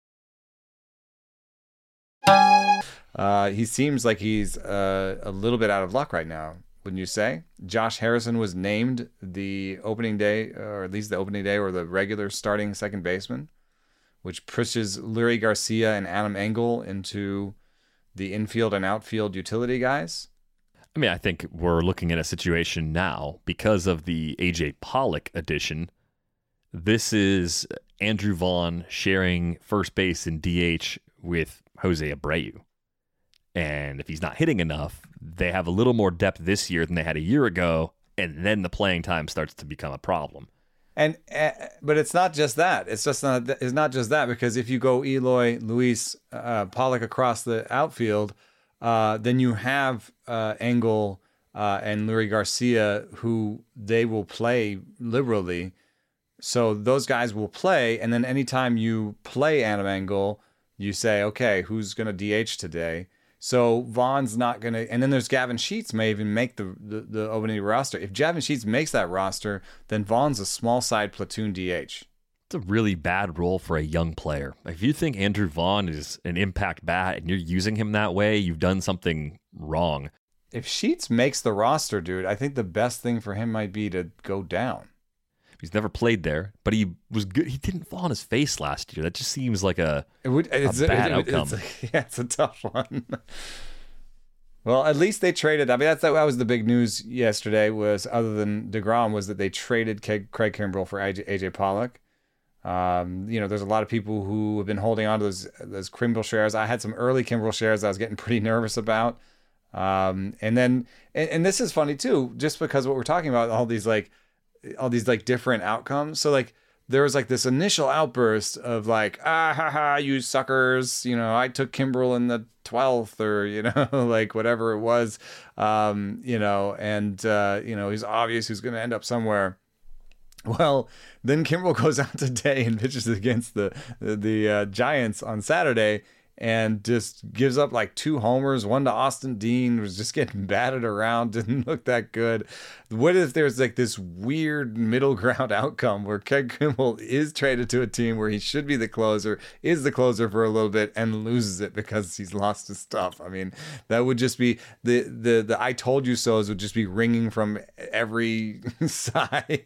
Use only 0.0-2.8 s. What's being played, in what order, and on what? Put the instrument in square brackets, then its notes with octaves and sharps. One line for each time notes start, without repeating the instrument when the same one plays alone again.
[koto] G3 [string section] G#5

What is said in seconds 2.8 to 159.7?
uh, he seems like he's uh, a little bit out of luck right now. Wouldn't you say? Josh Harrison was named the opening day, or at least the opening day, or the regular starting second baseman, which pushes Leury Garcia and Adam Engel into the infield and outfield utility guys. I mean, I think we're looking at a situation now because of the AJ Pollock addition this is Andrew Vaughn sharing first base and DH with Jose Abreu. And if he's not hitting enough, they have a little more depth this year than they had a year ago. And then the playing time starts to become a problem. And uh, but it's not just that. It's just not. It's not just that because if you go Eloy, Luis, uh, Pollock across the outfield, uh, then you have uh, Engel uh, and Leury Garcia, who they will play liberally so those guys will play, and then anytime you play Adam Engel, you say, okay, who's going to DH today? So Vaughn's not going to, and then there's Gavin Sheets may even make the, the, the opening roster. If Gavin Sheets makes that roster, then Vaughn's a small side platoon DH. It's a really bad role for a young player. If you think Andrew Vaughn is an impact bat and you're using him that way, you've done something wrong. If Sheets makes the roster, dude, I think the best thing for him might be to go down. He's never played there, but he was good. He didn't fall on his face last year. That just seems like a, it would, it's a bad it, outcome. It's a, yeah, it's a tough one. well, at least they traded. I mean, that's that was the big news yesterday. Was other than Degrom was that they traded Craig, Craig Kimbrel for AJ, AJ Pollock. Um, you know, there's a lot of people who have been holding on to those those Kimbrel shares. I had some early Kimbrel shares I was getting pretty nervous about. Um, and then, and, and, this is funny too, just because what we're talking about, all these like all these like different outcomes. So like there was like this initial outburst of like ah ha ha you suckers you know I took Kimbrel in the twelfth or you know like whatever it was um, you know and uh, you know he's obvious who's going to end up somewhere. Well, then Kimbrel goes out today and pitches against the the, the uh, Giants on Saturday, and just gives up like two homers, one to Austin Dean, was just getting batted around, didn't look that good. What if there's like this weird middle ground outcome where Craig Kimbrel is traded to a team where he should be the closer, is the closer for a little bit, and loses it because he's lost his stuff? I mean, that would just be the the the I told you so's would just be ringing from every side.